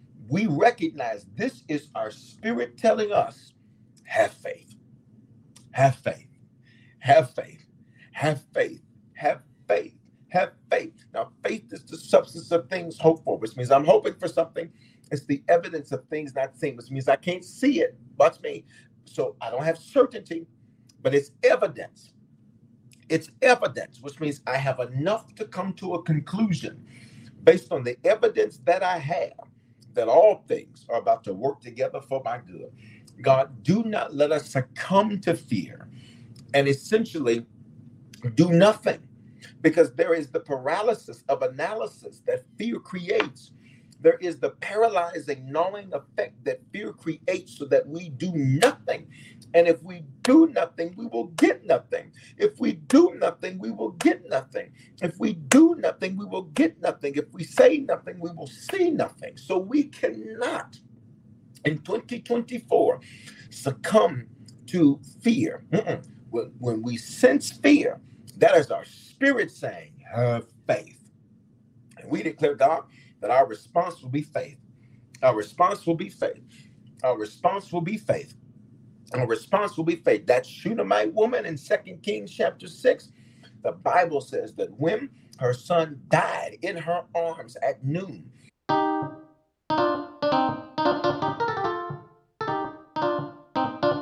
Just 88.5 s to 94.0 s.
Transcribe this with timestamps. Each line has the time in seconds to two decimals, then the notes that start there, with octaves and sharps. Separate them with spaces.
88.69 D#4 G4
89.70 D#4
89.78 D4 F4
90.22 D4
90.32 C4 D#4
90.78 D#4
90.85 D4 F4
91.04 D4 F4
91.22 D#4 G4
91.40 A#4
91.48 A4
91.57 G4
91.64 F4 A4
92.41 A4
92.48 D#4 G4
92.96 D#4
93.02 D4 F4
93.56 C4 D#4
93.83 D4 F4